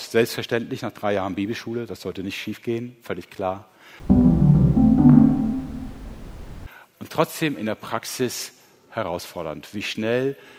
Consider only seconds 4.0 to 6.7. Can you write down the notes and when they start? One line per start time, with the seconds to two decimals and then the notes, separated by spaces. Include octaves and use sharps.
4.09 C2 B2 G3 B3
4.24 E3 G3
4.40 D3 F#3
4.54 C2 C3 E3 G3
4.76 A3 C4
4.98 D2 D3 B3 D4
5.12 A3 C4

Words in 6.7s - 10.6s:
Und trotzdem in der Praxis herausfordernd. Wie schnell